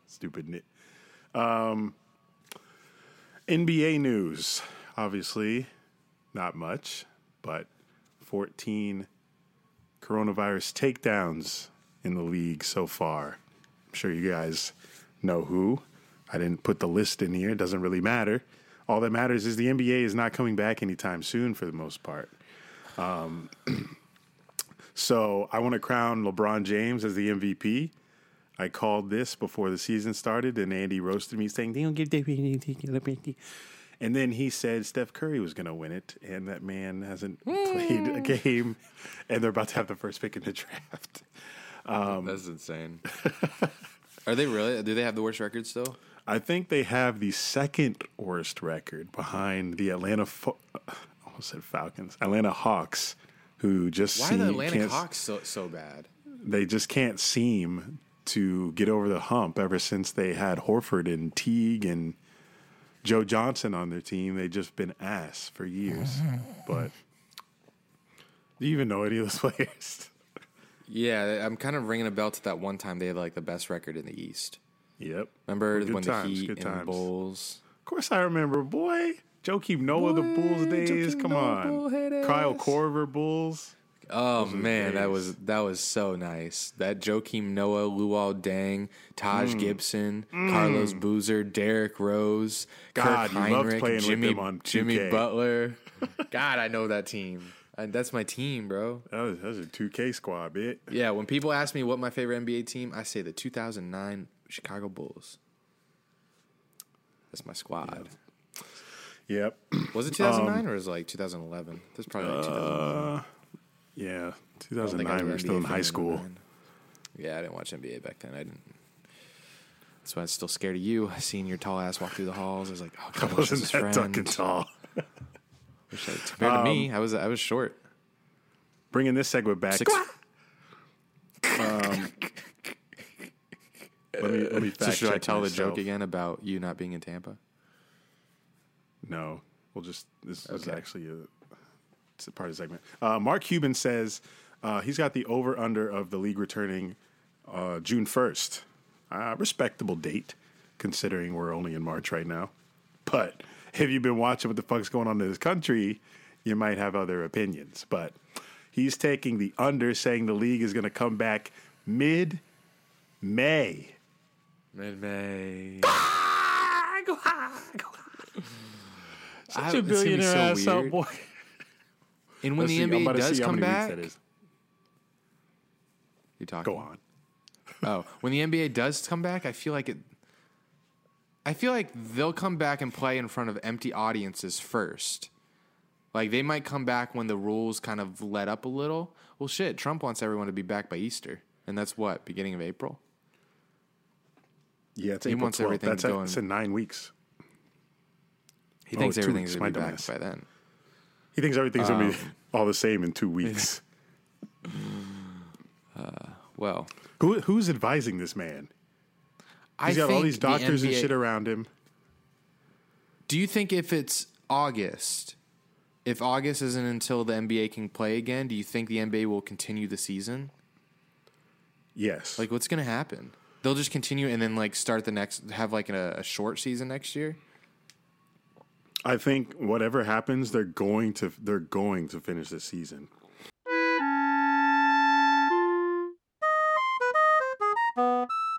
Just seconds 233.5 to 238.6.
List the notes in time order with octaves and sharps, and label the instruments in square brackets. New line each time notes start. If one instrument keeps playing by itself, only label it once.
[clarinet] E4 [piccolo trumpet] B4
[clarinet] C#4 [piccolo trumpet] A5
[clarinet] F4
[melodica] D#5
C6
B4
D#5
C5
G#4
A#5
B3
E6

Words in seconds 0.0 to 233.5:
Stupid nit. Um, NBA news, obviously, not much, but 14 coronavirus takedowns in the league so far. I'm sure you guys know who. I didn't put the list in here. It doesn't really matter. All that matters is the NBA is not coming back anytime soon for the most part. Um, so I want to crown LeBron James as the MVP. I called this before the season started, and Andy roasted me saying, "They don't give the And then he said Steph Curry was going to win it, and that man hasn't played a game, and they're about to have the first pick in the draft. That's insane. Are they really? Do they have the worst record still? I think they have the second worst record behind the Atlanta. Fo- almost said Falcons, Atlanta Hawks, who just Why are seem, the Atlantic can't- Hawks so so bad? they just can't seem to get over the hump ever since they had Horford and Teague and Joe Johnson on their team. They've just been ass for years. but do you even know any of those players? Yeah, I'm kind of ringing a bell to that one time they had like the best record in the East. Yep. Remember Good when times, the Heat good and times. Bulls? Of course, I remember, boy. Joakim Noah, the Bulls days. Joakim Come Noah, on. Kyle ass. Korver Bulls. Oh Those man, that was that was so nice. That Joakim Noah, Luol Deng, Taj Mm. Gibson, Carlos Boozer, Derrick Rose, God, Kirk Hinrich, playing with Jimmy Jimmy 2K. Butler. God, I know that team. And that's my team, bro. That was, that was a 2K squad, bit. Yeah, when people ask me what my favorite NBA team, I say the 2009 Chicago Bulls. That's my squad. Yep. Was it 2009 Um, or was it like 2011? That's probably like Uh, Yeah. I don't think I was 2009, we were still in high school. Yeah, I didn't watch NBA back then. I didn't. That's why I was still scared of you. Seeing your tall ass walk through the halls, I was like, "Oh, God, I wasn't that friend." fucking tall. Compared to Um, me, I was I was short. Bringing this segment back. Six. Let me, let me So fact should I tell the joke again about you not being in Tampa? No, we'll just this is actually a it's a part of the segment. Uh, Mark Cuban says uh, he's got the over under of the league returning uh, June first. Uh, respectable date considering we're only in March right now, but if you've been watching what the fuck's going on in this country, you might have other opinions. But he's taking the under, saying the league is going to come back mid May. Mid May. Such a billionaire ass out boy. And when Let's the see, NBA does see come back, you talking? Go on. Oh, when the NBA does come back, I feel like it. I feel like they'll come back and play in front of empty audiences first. Like they might come back when the rules kind of let up a little. Well, shit, Trump wants everyone to be back by Easter, and that's what beginning of April. Yeah, it's He April wants 12th. everything That's going- it's in nine weeks. He Oh, thinks everything's gonna my be back by then. He thinks everything's gonna be Um, all the same in two weeks. Well, Who who's advising this man? I He's got all these the doctors and shit around him. Do you think if it's August, if August isn't until the NBA can play again, do you think the NBA will continue the season? Yes. Like, what's going to happen? They'll just continue and then like start the next, have like a, a short season next year. I think whatever happens, they're going to they're going to finish the season.